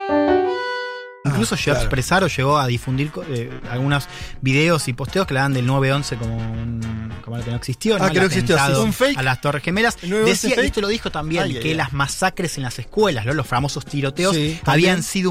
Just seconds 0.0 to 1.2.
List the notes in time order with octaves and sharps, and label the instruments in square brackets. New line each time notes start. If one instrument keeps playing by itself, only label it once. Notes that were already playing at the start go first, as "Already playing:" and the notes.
Already playing: [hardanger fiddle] G4
[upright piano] D4
F#4
[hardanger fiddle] B4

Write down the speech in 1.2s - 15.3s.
Ah, incluso llegó a claro. expresar o llegó a difundir eh, algunos videos y posteos que le dan del 9-11 como, un, como algo que no existió. Ah, El que no existió, Un fake. A las Torres Gemelas. ¿El 9/11 Decía, y esto lo dijo también, Ay, que las masacres en las escuelas, ¿no? los famosos tiroteos, Sí, también. habían sido